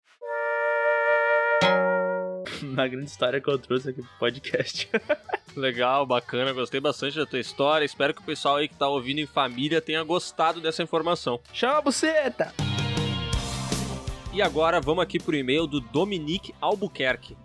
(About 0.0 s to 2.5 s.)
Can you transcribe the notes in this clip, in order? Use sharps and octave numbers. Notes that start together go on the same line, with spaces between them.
A#4 D5
F#3 G#5 C6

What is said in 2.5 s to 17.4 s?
uma grande história que eu trouxe aqui pro podcast. Legal, bacana, gostei bastante da tua história. Espero que o pessoal aí que tá ouvindo em família tenha gostado dessa informação. Chama a buceta! E agora vamos aqui pro e-mail do Dominique Albuquerque.